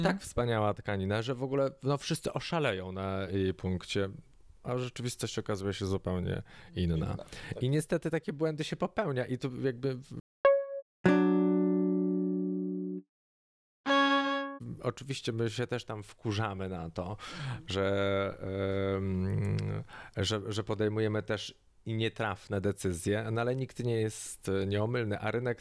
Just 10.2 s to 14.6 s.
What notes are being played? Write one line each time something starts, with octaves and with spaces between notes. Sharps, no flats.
C#5
F#3 D4
C#4 C#5